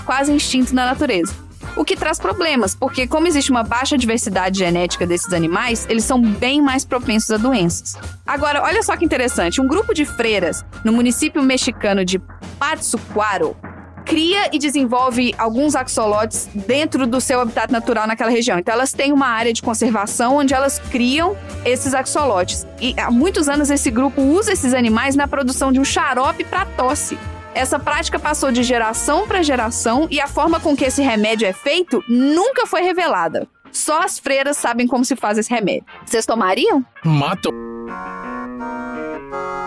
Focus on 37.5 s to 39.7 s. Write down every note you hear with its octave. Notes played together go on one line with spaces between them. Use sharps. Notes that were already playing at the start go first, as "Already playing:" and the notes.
Already playing: A#2
F#2 F4 A#4 C#5 F#5
F#2
B2
A#3 D#4 A#4
D#3
C#3
F#3 C#4 G#4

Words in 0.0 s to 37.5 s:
quase extinto na natureza. O que traz problemas, porque como existe uma baixa diversidade genética desses animais, eles são bem mais propensos a doenças. Agora, olha só que interessante, um grupo de freiras no município mexicano de Pátzcuaro cria e desenvolve alguns axolotes dentro do seu habitat natural naquela região. Então elas têm uma área de conservação onde elas criam esses axolotes. E há muitos anos esse grupo usa esses animais na produção de um xarope para tosse. Essa prática passou de geração para geração e a forma com que esse remédio é feito nunca foi revelada. Só as freiras sabem como se faz esse remédio. Vocês tomariam? Mata